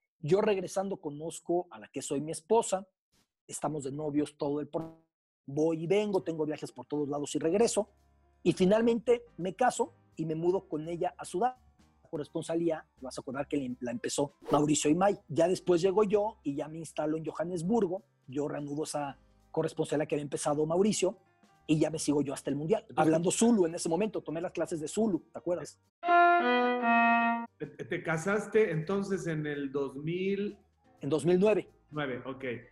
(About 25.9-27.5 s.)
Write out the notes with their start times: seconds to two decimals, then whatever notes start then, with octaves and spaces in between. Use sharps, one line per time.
26.05 F4
26.42 B3
26.81 A#3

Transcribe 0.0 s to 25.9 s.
Yo regresando conozco a la que soy mi esposa. Estamos de novios todo el por voy y vengo, tengo viajes por todos lados y regreso. Y finalmente me caso y me mudo con ella a Sudáfrica corresponsalía, vas a acordar que la empezó Mauricio y May. Ya después llego yo y ya me instalo en Johannesburgo. Yo reanudo esa corresponsalía que había empezado Mauricio y ya me sigo yo hasta el Mundial. hablando Zulu en ese momento, tomé las clases de Zulu, ¿te acuerdas?